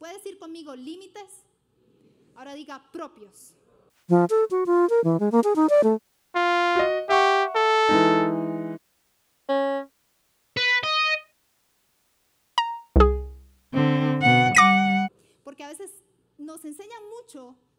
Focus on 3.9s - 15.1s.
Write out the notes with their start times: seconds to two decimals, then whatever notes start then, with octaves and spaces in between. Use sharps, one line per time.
4.10 F3
4.30 A4
4.51 F#4
4.66 F4
4.90 A#4
5.04 E3
5.20 G#3
5.32 A#3
5.44 G#4
5.56 D#4
5.69 D5
5.84 A3
6.35 F4
6.76 F#4 D#5
7.09 G4 E5 F#5 C#6
7.56 A4
7.89 E3 G#3 D#4
9.49 C#4
10.57 B4
10.83 D#5
12.58 A#5
12.96 C2 G#4
13.74 D3 C4
14.22 B2 F#5
14.55 G3 F#5 D6 A#6 D#7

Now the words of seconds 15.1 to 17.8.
Porque a veces nos enseñan mucho